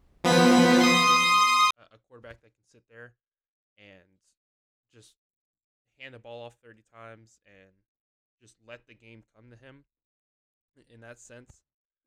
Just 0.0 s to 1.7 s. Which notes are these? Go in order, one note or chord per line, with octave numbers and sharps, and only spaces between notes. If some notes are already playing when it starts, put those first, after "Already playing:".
F3 B3 B6
C6 D#6